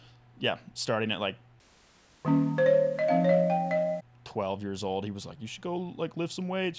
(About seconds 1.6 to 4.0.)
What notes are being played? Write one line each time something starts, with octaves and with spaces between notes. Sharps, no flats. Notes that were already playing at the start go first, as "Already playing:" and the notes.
D#3 G3 A#3 C#4
C5
C#5
D#5
F3 C4 D#4 F5
C#5
D#5
G5
D#5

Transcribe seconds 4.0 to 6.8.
12 years old, he was like, "You should go like lift some weights.